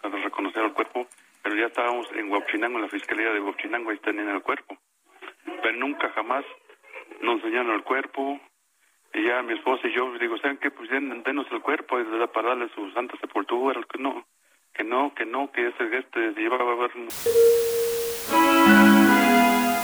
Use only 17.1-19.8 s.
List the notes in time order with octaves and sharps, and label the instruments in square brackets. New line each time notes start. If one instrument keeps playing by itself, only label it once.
[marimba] A#4
[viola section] C#4 E4
[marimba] G#3 F#6
[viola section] B3 G#4 F5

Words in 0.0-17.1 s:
para reconocer el cuerpo pero ya estábamos en Huachinango en la fiscalía de Huachinango ahí tenían el cuerpo. Pero nunca jamás nos enseñaron el cuerpo y ya mi esposa y yo digo, ¿saben qué? Pues denos el cuerpo para darle su santa sepultura, que no, que no, que no, que este, este lleva a haber